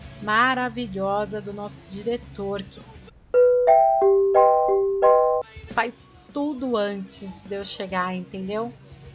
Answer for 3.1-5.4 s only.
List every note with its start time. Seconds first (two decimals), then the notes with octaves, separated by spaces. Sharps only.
3.34 B4
3.67 E5 G5
4.02 G4
4.34 B4 D#5 G5 C6
4.68 G4
5.02 B4 D#5 G5 C6